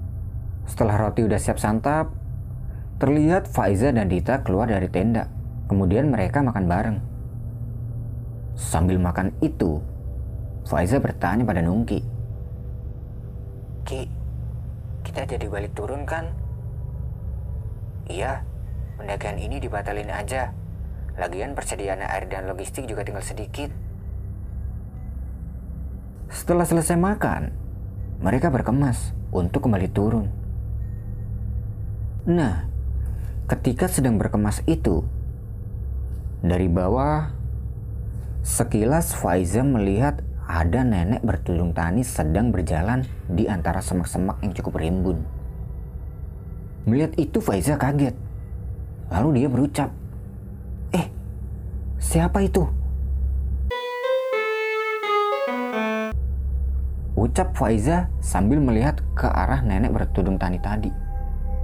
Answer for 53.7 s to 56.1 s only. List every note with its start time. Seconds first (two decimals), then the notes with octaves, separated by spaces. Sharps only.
53.71 B4
54.03 C5
54.33 A4
55.03 G#4
55.32 C#5
55.47 B3
55.73 A3